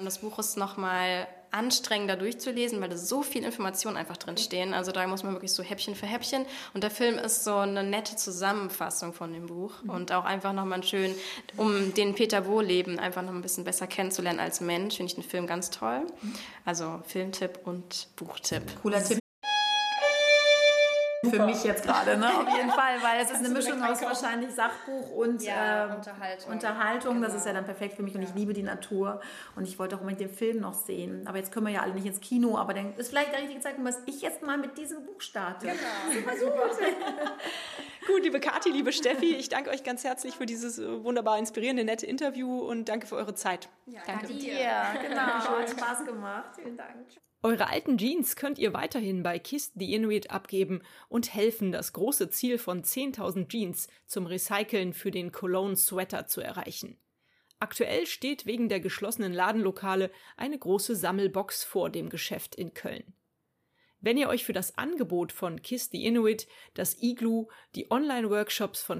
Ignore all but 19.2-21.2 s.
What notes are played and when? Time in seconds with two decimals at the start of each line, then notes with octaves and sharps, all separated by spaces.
19.44 G#5
20.00 D5